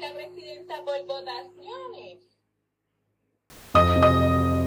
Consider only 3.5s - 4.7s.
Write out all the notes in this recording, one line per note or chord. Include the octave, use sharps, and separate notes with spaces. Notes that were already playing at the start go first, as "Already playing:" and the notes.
F2 D#5 D#6
C3
D#5 D#6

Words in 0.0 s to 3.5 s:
la presidenta por votaciones?